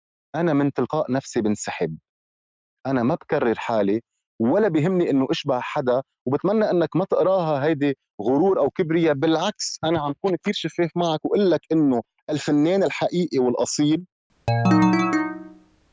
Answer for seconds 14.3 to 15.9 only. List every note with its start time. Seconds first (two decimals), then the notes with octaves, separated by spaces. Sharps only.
14.48 A#2
14.65 F#3
14.71 D#4
14.82 F#3
14.93 E4
14.99 F#3
15.13 D#4